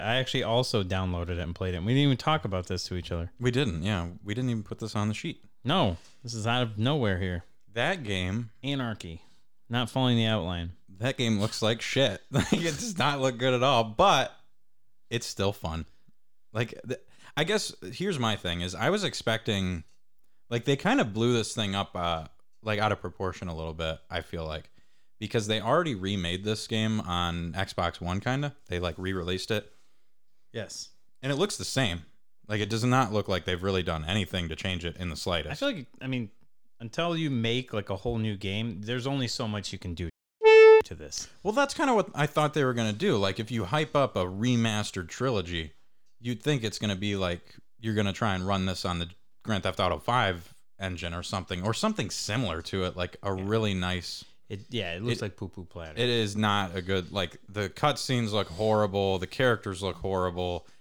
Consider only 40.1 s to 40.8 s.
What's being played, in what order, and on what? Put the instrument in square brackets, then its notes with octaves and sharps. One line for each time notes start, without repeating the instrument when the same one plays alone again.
[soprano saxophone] A4